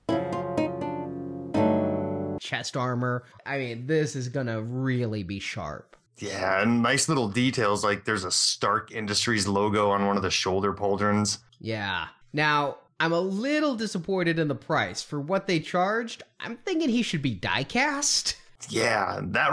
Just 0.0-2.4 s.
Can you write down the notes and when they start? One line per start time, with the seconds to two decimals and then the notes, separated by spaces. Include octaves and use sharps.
0.09 F#2 C#3 F3 E4
0.32 F4
0.57 D#4
0.81 D4
1.54 G2 D3 F#3 A3 D#4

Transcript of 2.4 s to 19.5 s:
chest armor. I mean, this is going to really be sharp. Yeah, and nice little details like there's a Stark Industries logo on one of the shoulder pauldrons. Yeah. Now, I'm a little disappointed in the price. For what they charged, I'm thinking he should be diecast. Yeah, that